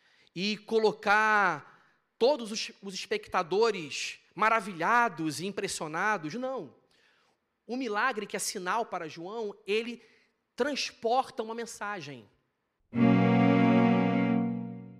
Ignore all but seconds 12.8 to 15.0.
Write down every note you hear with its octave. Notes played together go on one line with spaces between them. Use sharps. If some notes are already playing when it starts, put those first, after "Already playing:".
B2 F#3 A#3 C#4